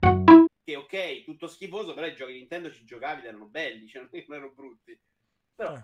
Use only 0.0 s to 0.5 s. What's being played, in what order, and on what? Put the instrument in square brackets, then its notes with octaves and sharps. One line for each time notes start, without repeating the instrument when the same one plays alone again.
[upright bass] F#2 [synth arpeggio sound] F#4
[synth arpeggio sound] E4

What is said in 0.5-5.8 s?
Che ok, tutto schifoso, però i giochi Nintendo ci giocavi ed erano belli, cioè non erano brutti. Però eh.